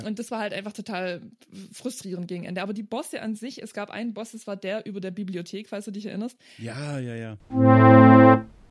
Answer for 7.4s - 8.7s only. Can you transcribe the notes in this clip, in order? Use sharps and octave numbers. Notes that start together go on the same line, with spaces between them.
A2 C4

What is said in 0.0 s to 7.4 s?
Und das war halt einfach total frustrierend gegen Ende. Aber die Bosse an sich, es gab einen Boss, das war der über der Bibliothek, falls du dich erinnerst. Ja, ja, ja.